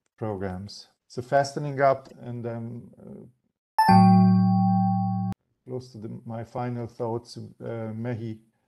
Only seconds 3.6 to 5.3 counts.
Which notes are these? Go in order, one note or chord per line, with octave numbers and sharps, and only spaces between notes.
A5
A2 F#3 G5